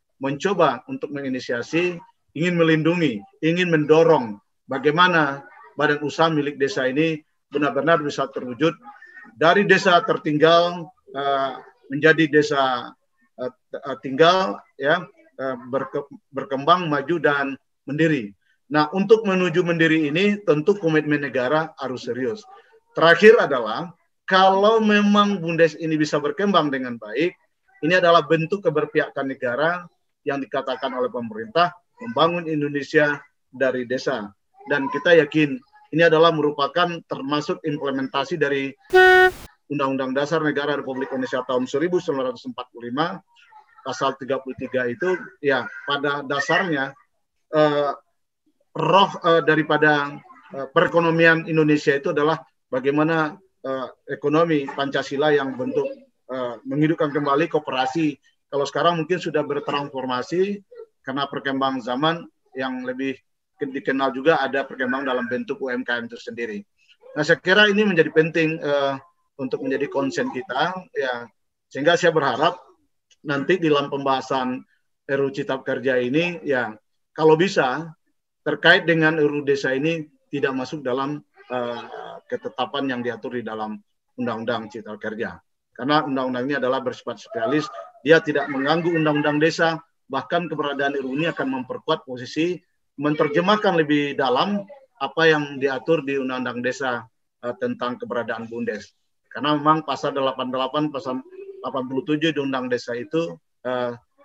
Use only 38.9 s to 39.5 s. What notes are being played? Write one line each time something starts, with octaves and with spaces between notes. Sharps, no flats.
F#4